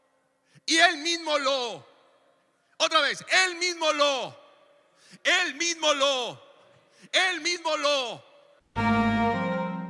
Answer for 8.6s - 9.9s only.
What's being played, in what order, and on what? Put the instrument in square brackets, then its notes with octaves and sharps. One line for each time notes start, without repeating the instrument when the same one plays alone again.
[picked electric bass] G1 G#2 A3 [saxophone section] A#3 [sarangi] A#4
[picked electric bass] F3 G3 [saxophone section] C4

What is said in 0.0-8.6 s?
Y Él mismo lo... Otra vez, Él mismo lo... Él mismo lo... Él mismo lo...